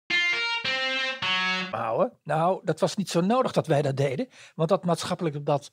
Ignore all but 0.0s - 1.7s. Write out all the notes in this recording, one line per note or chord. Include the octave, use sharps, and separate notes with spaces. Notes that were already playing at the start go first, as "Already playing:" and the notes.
F4
A#4
C4
F#3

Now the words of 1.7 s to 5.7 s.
houden. Nou, dat was niet zo nodig dat wij dat deden, want dat maatschappelijk debat